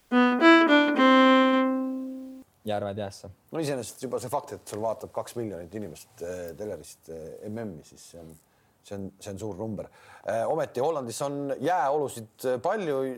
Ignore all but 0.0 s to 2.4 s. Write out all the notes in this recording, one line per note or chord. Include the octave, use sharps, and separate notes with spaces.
B3
E4
D4
C4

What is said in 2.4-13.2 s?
järved jäässe. no iseenesest juba see fakt, et sul vaatab kaks miljonit inimest eh, telerist eh, MM-i, siis see on, see on, see on suur number. ometi Hollandis on jääolusid palju,